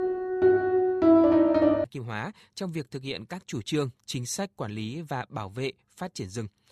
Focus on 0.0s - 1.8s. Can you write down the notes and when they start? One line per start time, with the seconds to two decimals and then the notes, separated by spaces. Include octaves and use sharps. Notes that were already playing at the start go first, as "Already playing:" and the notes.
Already playing: F#4
0.42 F#4
1.02 E4
1.24 D4
1.32 D#4
1.54 D#4
1.62 D4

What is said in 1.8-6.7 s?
Kim Hóa trong việc thực hiện các chủ trương, chính sách quản lý và bảo vệ phát triển rừng.